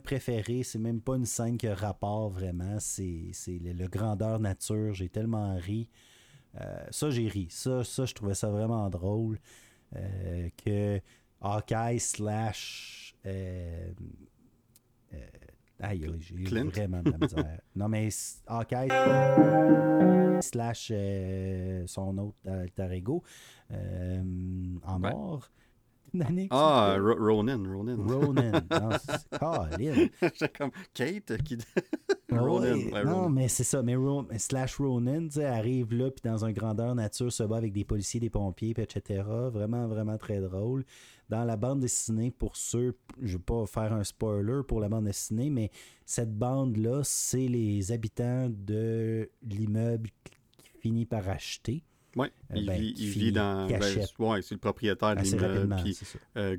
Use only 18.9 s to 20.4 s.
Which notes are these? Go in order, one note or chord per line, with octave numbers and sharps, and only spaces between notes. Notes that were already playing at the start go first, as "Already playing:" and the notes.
Already playing: C3 C4
C#3
D#3
D#3
F#3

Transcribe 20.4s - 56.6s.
slash euh, son autre alter ego euh, en Ouais. or. Danick, Ah, s'il te Ro- Ronan, Ronan. plaît. Ronan. Non, c'est- Colin. J'étais comme Kate qui. Ronan. Ouais, ouais, non, mais c'est ça. Mais Ro- slash sais, arrive là, puis dans un grandeur nature, se bat avec des policiers, des pompiers, etc. Vraiment, vraiment très drôle. Dans la bande dessinée, pour ceux, je vais pas faire un spoiler pour la bande dessinée, mais cette bande-là, c'est les habitants de l'immeuble qui finit par acheter. Ouais, Euh, il, ben, vit, il vit dans. ben, ouais, c'est le propriétaire de l'immeuble. Puis euh,